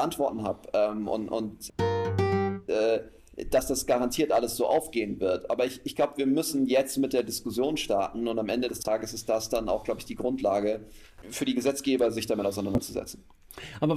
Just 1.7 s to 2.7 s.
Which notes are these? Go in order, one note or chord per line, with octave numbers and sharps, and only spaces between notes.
G2 F4 A#4
G2
G4
G3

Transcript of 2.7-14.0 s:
äh, dass das garantiert alles so aufgehen wird. Aber ich, ich glaube, wir müssen jetzt mit der Diskussion starten und am Ende des Tages ist das dann auch, glaube ich, die Grundlage für die Gesetzgeber, sich damit auseinanderzusetzen. Aber